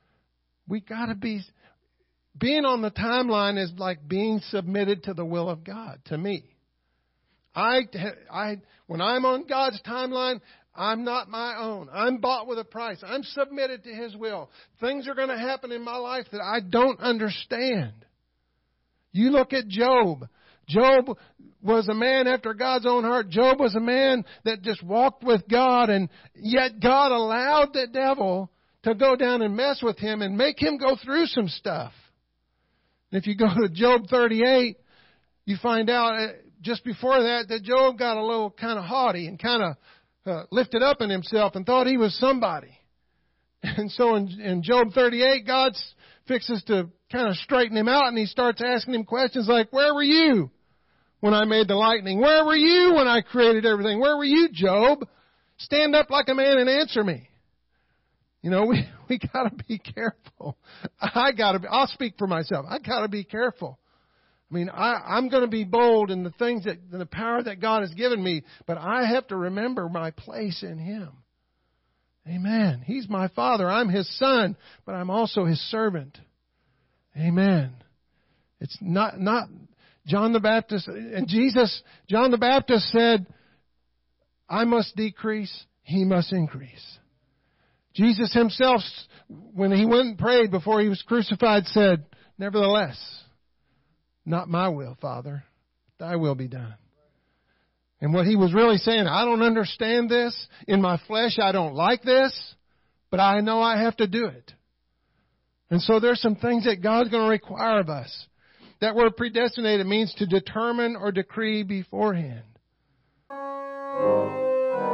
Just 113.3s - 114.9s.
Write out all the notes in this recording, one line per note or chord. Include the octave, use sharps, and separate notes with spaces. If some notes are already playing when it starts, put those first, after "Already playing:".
Already playing: C#4 C#5
G#2 D#3 G3 C4 C5
D#3 G3 B3 B4